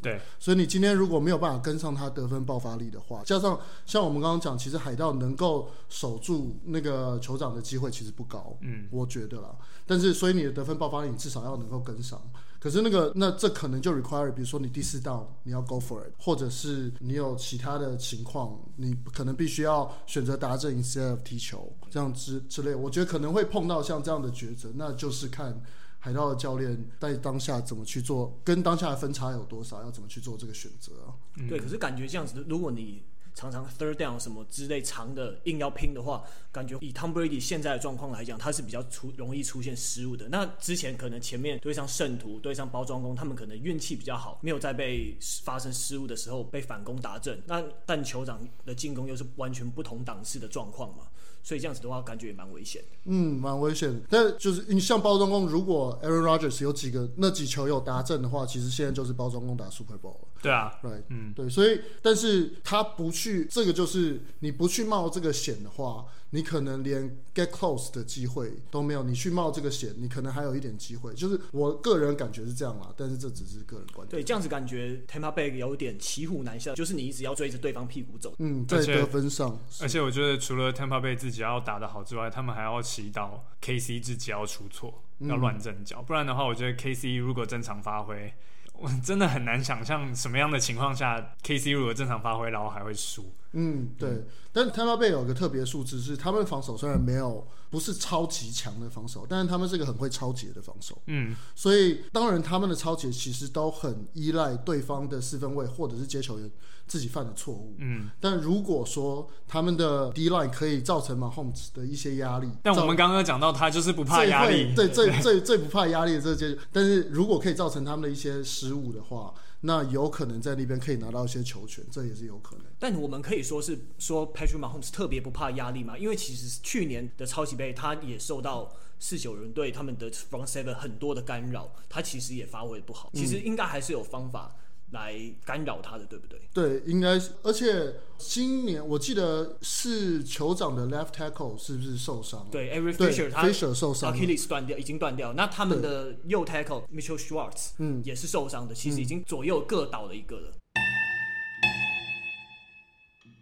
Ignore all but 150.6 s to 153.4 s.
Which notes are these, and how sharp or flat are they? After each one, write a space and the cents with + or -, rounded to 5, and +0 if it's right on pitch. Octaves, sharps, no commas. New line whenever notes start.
A5 +25
A5 -35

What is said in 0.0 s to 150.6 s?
对，所以你今天如果没有办法跟上他得分爆发力的话，加上像我们刚刚讲，其实海盗能够守住那个酋长的机会其实不高。嗯，我觉得啦。但是所以你的得分爆发力，你至少要能够跟上。可是那个，那这可能就 require，比如说你第四道你要 go for it，或者是你有其他的情况，你可能必须要选择达阵 instead of 踢球这样之之类。我觉得可能会碰到像这样的抉择，那就是看。海盗的教练在当下怎么去做，跟当下的分差有多少，要怎么去做这个选择啊？嗯、对，可是感觉这样子，如果你 常常 third down 什么之类长的硬要拼的话，感觉以 Tom Brady 现在的状况来讲，他是比较出容易出现失误的。那之前可能前面对上圣徒、对上包装工，他们可能运气比较好，没有在被发生失误的时候被反攻打阵。那但酋长的进攻又是完全不同档次的状况嘛。所以这样子的话，感觉也蛮危险的。嗯，蛮危险的。但就是你像包装工，如果 Aaron Rodgers 有几个那几球有达阵的话，其实现在就是包装工打 Super Bowl 了。对啊，Right，嗯，对。所以，但是他不去，这个就是你不去冒这个险的话，你可能连 get close 的机会都没有。你去冒这个险，你可能还有一点机会。就是我个人感觉是这样啦，但是这只是个人观点。对，这样子感觉 Tampa Bay 有点骑虎难下，就是你一直要追着对方屁股走。嗯，在得分上，而且我觉得除了 Tampa Bay 自己要打得好之外，他们还要祈祷 KC 自己要出错，要乱阵脚，嗯、不然的话，我觉得 KC 如果正常发挥。我真的很难想象什么样的情况下，KC 如果正常发挥，然后还会输。嗯，对。嗯、但 Tampa Bay 有一个特别数字是，他们防守虽然没有不是超级强的防守，但是他们是个很会抄截的防守。嗯，所以当然他们的抄截其实都很依赖对方的四分卫或者是接球员自己犯的错误。嗯，但如果说他们的 D line 可以造成 Mahomes 的一些压力，但我们刚刚讲到他就是不怕压力，对，最最最不怕压力的这个接球，但是如果可以造成他们的一些失误的话。那有可能在那边可以拿到一些球权，这也是有可能。但我们可以说是说 Patrick Mahomes 特别不怕压力嘛？因为其实去年的超级杯他也受到四九人队他们的 front seven 很多的干扰，他其实也发挥不好。其实应该还是有方法。来干扰他的，对不对？对，应该是。而且今年我记得是酋长的 left tackle 是不是受伤？对，Eric Fisher 他 Fisher 受伤，Achilles 断掉，已经断掉。那他们的右 tackle Mitchell Schwartz，嗯，也是受伤的。其实已经左右各倒了一个了。